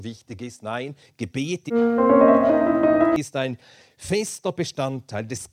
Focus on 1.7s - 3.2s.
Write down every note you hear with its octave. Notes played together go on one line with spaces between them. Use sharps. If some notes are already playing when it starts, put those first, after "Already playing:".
Already playing: A#3 A#4
C4 C5
C#4 C#5
D#5
E5
D#5
E5
D#4 D#5
E4 E5
D#4 D#5
E4 E5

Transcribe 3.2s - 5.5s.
ist ein fester Bestandteil des